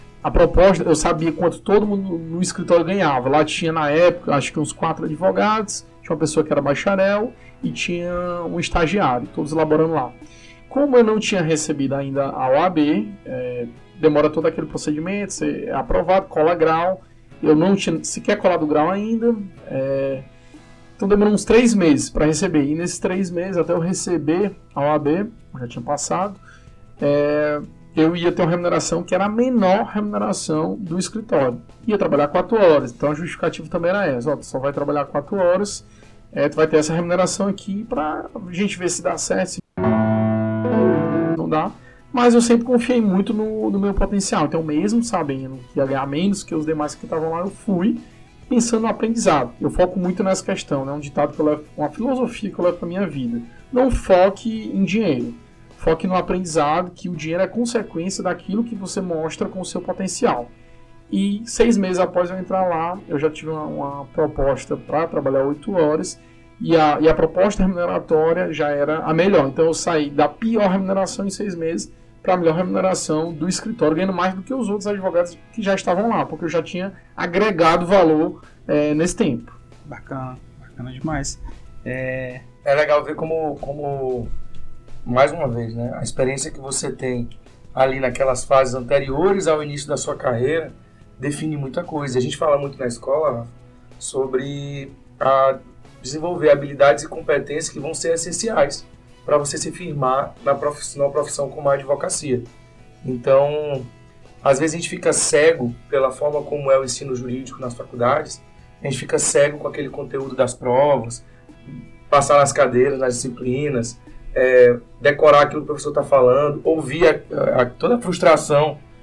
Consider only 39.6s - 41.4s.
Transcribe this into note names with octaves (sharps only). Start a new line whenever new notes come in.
F#2
A2
B3
A3
F#3
E3
D3
E3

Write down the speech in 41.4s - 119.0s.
não dá. Mas eu sempre confiei muito no, no meu potencial. Então, mesmo sabendo que ia ganhar menos que os demais que estavam lá, eu fui pensando no aprendizado. Eu foco muito nessa questão, né? Um ditado que eu levo, uma filosofia que eu levo para minha vida. Não foque em dinheiro. Foque no aprendizado, que o dinheiro é consequência daquilo que você mostra com o seu potencial. E seis meses após eu entrar lá, eu já tive uma, uma proposta para trabalhar oito horas e a, e a proposta remuneratória já era a melhor. Então eu saí da pior remuneração em seis meses para a melhor remuneração do escritório, ganhando mais do que os outros advogados que já estavam lá, porque eu já tinha agregado valor é, nesse tempo. Bacana, bacana demais. É... é legal ver como, como, mais uma vez, né, a experiência que você tem ali naquelas fases anteriores ao início da sua carreira define muita coisa. A gente fala muito na escola sobre a desenvolver habilidades e competências que vão ser essenciais para você se firmar na profissão, na profissão como a advocacia. Então, às vezes a gente fica cego pela forma como é o ensino jurídico nas faculdades, a gente fica cego com aquele conteúdo das provas, passar nas cadeiras, nas disciplinas, é, decorar aquilo que o professor está falando, ouvir a, a, toda a frustração